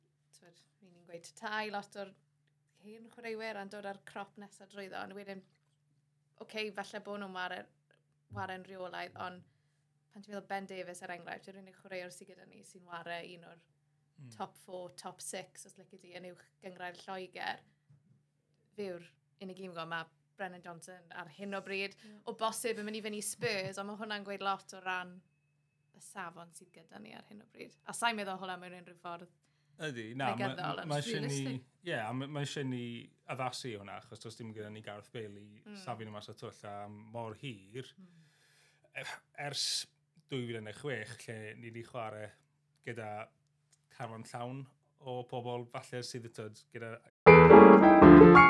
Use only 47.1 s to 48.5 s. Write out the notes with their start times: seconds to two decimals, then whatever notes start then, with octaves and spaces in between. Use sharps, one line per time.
47.26 E2 G#4 A4 B4 C7 D7
47.50 G3 A3 A#3 C#4 E4 G#4
47.81 D#4 E4 G5
48.02 D2 D3 F3
48.21 F3 A4
48.34 G#5 C#6 F6 C7 C#7